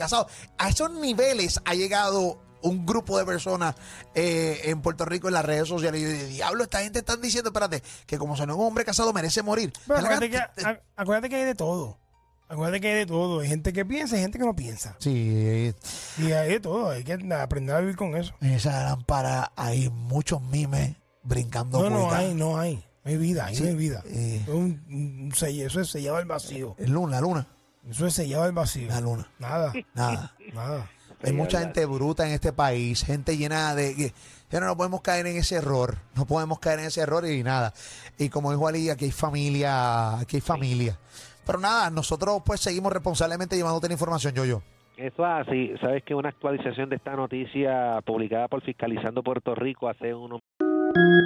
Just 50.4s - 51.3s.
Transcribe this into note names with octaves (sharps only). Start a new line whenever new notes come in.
D#4 F#4
F3 F4 G#6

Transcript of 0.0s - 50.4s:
casado. A esos niveles ha llegado un grupo de personas eh, en Puerto Rico en las redes sociales. Y yo diablo, esta gente está diciendo, espérate, que como salió con un hombre casado merece morir. Pero acuérdate, que, te- a- acuérdate que hay de todo. Acuérdate que hay de todo. Hay gente que piensa y gente que no piensa. Sí, Y hay de todo. Hay que aprender a vivir con eso. en esa lámpara hay muchos mimes brincando. No, no hay, no hay. No hay vida, ahí Sí, no hay vida. eh. Es un, un selle- eso es sellado al vacío. El luna, la luna, Eso es sellado al vacío. la luna. Nada, Nada. nada. Hay mucha gente bruta en este país, gente llena de... que ya no, no podemos caer en ese error, no podemos caer en ese error y nada. Y como dijo Ali, aquí hay familia, aquí hay familia. Pero nada, nosotros pues seguimos responsablemente llevándote la información, yo, yo. Eso es así. Sabes que una actualización de esta noticia publicada por Fiscalizando Puerto Rico hace unos